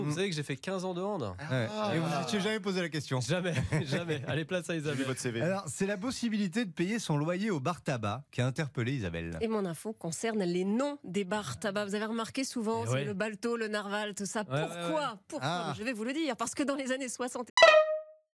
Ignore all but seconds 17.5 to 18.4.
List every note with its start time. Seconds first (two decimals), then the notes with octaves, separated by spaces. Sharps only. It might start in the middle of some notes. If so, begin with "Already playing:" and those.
17.57 B5
17.62 E5
17.68 D#5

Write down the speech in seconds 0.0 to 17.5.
Vous savez que j'ai fait 15 ans de hand. Et vous n'étiez jamais posé la question Jamais, jamais. Allez, place à Isabelle. votre CV. Alors, c'est la possibilité de payer son loyer au bar tabac qui a interpellé Isabelle. Et mon info concerne les noms des bars tabac. Vous avez remarqué souvent, Eh c'est ouais. le Balto, le Narval, tout ça. Ouais, Pourquoi ouais, Pourquoi Ah. Je vais vous le dire. Parce que dans les années 60